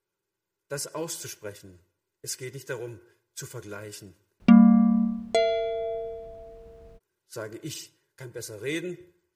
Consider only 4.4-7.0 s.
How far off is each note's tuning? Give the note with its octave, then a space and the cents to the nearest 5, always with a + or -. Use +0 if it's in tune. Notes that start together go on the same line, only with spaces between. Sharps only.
G3 +0 A#3 -20
A#4 -30 E5 +25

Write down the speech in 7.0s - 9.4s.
Sage ich kann besser reden,